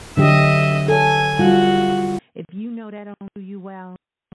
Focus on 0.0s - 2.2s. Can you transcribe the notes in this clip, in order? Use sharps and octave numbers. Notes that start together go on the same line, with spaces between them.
D3 F#3 G4 D#5 E5
A4 C#5 G#5
G3 F4 F#4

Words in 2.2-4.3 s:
If you know that don't do you well,